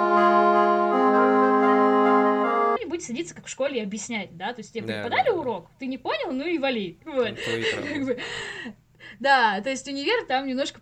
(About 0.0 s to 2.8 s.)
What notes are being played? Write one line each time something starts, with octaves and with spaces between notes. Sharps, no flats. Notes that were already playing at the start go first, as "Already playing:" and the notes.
Already playing: G#3 F4
G#4
G#4
G#3 C4 G#4
C5
A#4
C5
F5
D#5
F5
D#5
A#3 G#4 F5